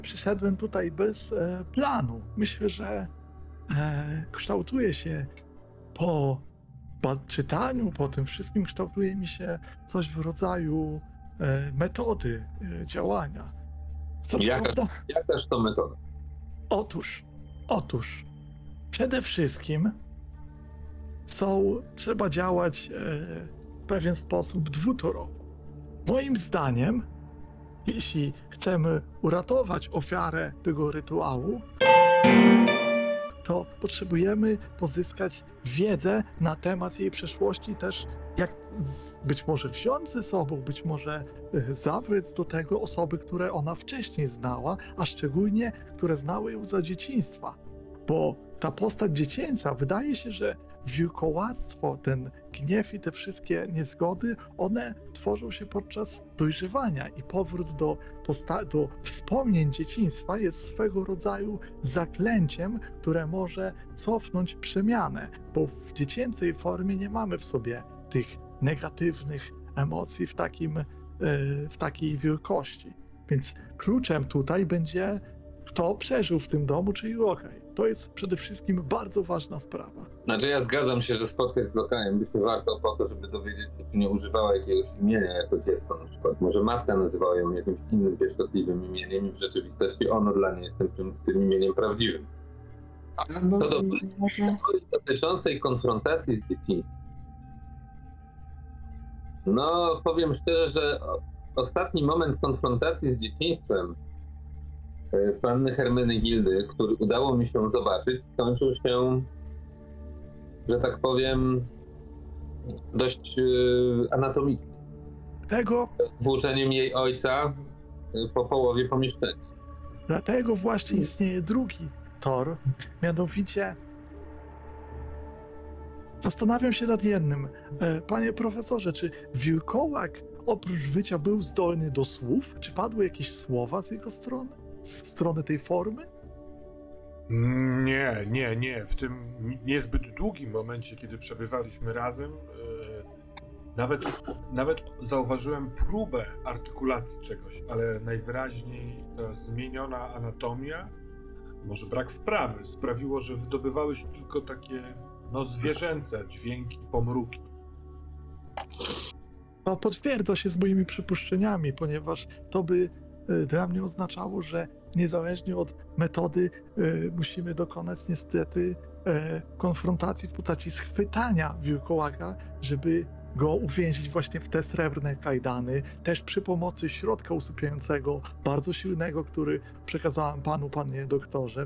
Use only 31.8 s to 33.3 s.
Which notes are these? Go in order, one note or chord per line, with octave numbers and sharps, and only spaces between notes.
C5 A5
G3 A#3 B3 F4
D5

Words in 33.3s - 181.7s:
to potrzebujemy pozyskać wiedzę na temat jej przeszłości, też jak być może wziąć ze sobą, być może e, zabrać do tego osoby, które ona wcześniej znała, a szczególnie które znały ją za dzieciństwa. Bo ta postać dziecięca, wydaje się, że wilkołactwo, ten gniew i te wszystkie niezgody, one tworzą się podczas dojrzewania i powrót do, posta- do wspomnień dzieciństwa jest swego rodzaju zaklęciem, które może cofnąć przemianę, bo w dziecięcej formie nie mamy w sobie tych negatywnych emocji w, takim, e, w takiej wielkości. Więc kluczem tutaj będzie, kto przeżył w tym domu, czyli lokaj. To jest przede wszystkim bardzo ważna sprawa. Znaczy ja zgadzam się, że spotkać z lokajem by się warto po to, żeby dowiedzieć się, czy nie używała jakiegoś imienia jako dziecko na przykład. Może matka nazywała ją jakimś innym pieszczotliwym imieniem i w rzeczywistości ono dla niej jest tym, tym, tym imieniem prawdziwym. Albo To do- może dotyczącej konfrontacji z dzieciństwem. No, powiem szczerze, że ostatni moment konfrontacji z dzieciństwem panny Hermeny Gildy, który udało mi się zobaczyć, skończył się, że tak powiem, dość e, anatomicznie. Tego, Włóczeniem jej ojca e, po połowie pomieszczenia. dlatego właśnie istnieje drugi tor, mianowicie zastanawiam się nad jednym. E, Panie profesorze, czy wilkołak oprócz wycia był zdolny do słów? Czy padły jakieś słowa z jego strony? Z strony tej formy? Nie, nie, nie. W tym niezbyt długim momencie, kiedy przebywaliśmy razem, e, nawet, nawet zauważyłem próbę artykulacji czegoś, ale najwyraźniej ta zmieniona anatomia, może brak wprawy, sprawiło, że wydobywały się tylko takie no, zwierzęce dźwięki, pomruki. To potwierdza się z moimi przypuszczeniami, ponieważ to by e, dla mnie oznaczało, że niezależnie od metody e, musimy dokonać niestety e, konfrontacji w postaci schwytania wilkołaka, żeby go uwięzić właśnie w te srebrne kajdany, też przy pomocy środka usypiającego, bardzo silnego, który przekazałem panu, panie doktorze,